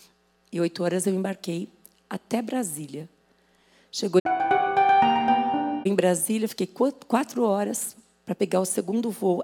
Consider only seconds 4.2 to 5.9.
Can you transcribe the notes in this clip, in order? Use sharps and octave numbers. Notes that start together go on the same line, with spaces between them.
E4 F#5
G5
G4 F#5
G4 G5
G5
A#3 A#5
A#5
B3 G5
D4